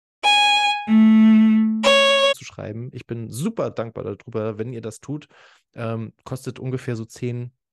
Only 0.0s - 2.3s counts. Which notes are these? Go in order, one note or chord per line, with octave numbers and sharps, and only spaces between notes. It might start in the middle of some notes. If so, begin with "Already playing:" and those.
G#5
A3
C#5